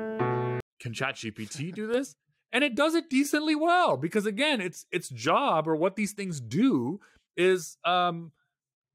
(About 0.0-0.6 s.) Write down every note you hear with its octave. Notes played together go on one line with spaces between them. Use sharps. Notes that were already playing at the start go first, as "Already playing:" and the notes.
Already playing: A3
B2